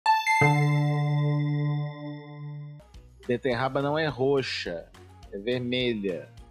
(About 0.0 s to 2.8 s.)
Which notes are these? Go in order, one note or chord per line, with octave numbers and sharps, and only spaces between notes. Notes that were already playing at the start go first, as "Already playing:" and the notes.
A5
C7
D3